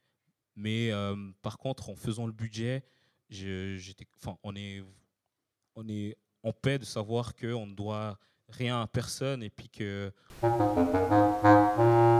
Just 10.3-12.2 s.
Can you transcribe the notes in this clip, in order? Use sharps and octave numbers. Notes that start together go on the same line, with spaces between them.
A#2
G#2
F2
F#2
G#2
G#2
A#2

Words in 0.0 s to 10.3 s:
Mais euh, par contre, en faisant le budget, je- j'étais, enfin, on est, on est en paix de savoir qu'on ne doit rien à personne et puis qu'on